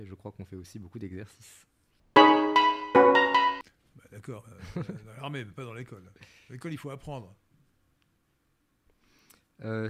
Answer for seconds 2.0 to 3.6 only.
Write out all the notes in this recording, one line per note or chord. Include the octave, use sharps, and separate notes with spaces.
D#4 G#4 C#5 B5
B5
C#4 F#4 B4
A#5
B5